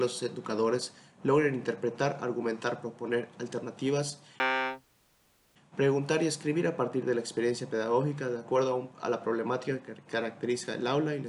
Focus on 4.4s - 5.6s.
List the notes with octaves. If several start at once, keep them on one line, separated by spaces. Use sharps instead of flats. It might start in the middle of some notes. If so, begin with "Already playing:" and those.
Already playing: C3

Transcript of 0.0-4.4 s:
los educadores logren interpretar, argumentar, proponer alternativas,